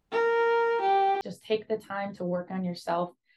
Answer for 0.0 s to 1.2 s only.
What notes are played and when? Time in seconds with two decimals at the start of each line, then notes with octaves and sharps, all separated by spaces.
0.12 A#4
0.81 G4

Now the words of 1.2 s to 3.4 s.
Just take the time to work on yourself